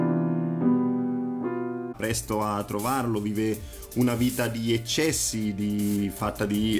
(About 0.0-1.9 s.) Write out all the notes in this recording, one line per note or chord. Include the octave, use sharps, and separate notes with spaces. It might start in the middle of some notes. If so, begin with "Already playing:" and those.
Already playing: C3 E3 B3 D4 F4
B2 G3 B3
B2 B3 F4